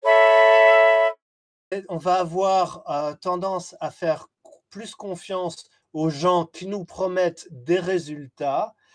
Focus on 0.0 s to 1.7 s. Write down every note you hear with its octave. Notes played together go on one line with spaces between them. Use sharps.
A4 C#5 E5 B5